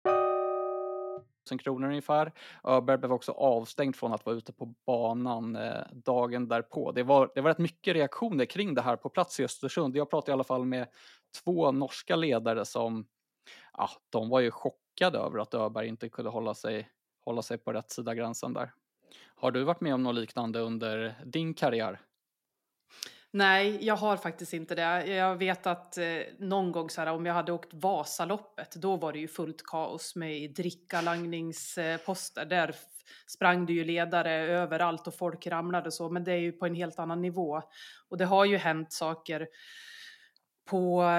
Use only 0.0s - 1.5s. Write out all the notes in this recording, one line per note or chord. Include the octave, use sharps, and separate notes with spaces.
F#4 D5 D#5 G5 D#6